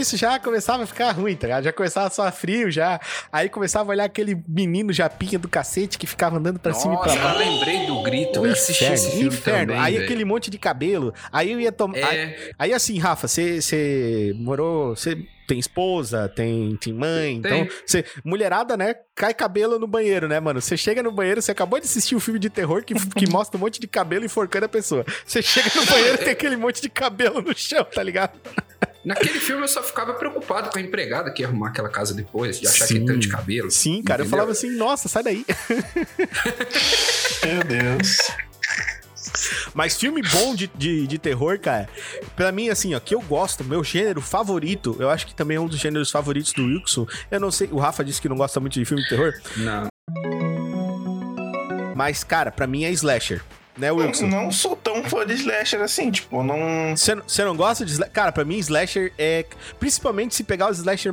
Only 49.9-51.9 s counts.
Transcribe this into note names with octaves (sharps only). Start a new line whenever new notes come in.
E3
C#5
B3 G#4
B4
E3 C#5
B3
F#3
B3
F#3
B3
F#3 E5
C#4 C#5
F#3 F#4
B4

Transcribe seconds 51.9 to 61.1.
mas, cara, pra mim é slasher, né, Eu Wilson? não sou tão fã de slasher assim, tipo, não. Você não- não gosta de slasher? Cara, pra mim, slasher é. Principalmente se pegar os slasher